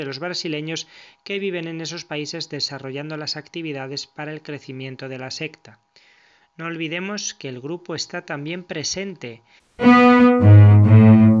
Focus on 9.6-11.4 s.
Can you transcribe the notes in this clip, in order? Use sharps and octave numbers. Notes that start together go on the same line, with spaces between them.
B3
G#2
A2